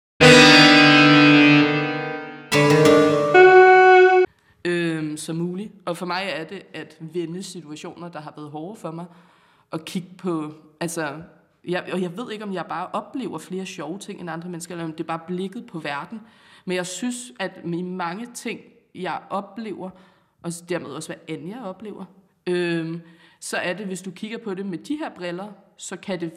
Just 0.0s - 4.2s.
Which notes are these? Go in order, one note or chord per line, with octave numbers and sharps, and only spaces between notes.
D3 D#3 B3
D3 C#5 G#5 A5 B5
D#3
A3 D4
F#4